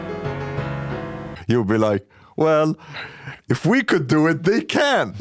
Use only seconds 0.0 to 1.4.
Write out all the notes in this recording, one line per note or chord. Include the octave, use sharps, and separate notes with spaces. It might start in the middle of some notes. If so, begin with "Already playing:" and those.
Already playing: G#1 F#2 E3
G#4
F#1 E2 C#3 G#4
G#4
C#2 C#3 E3 B4
G#1 G#2 E3 F#4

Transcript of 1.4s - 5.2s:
You'll be like, well, if we could do it, they can.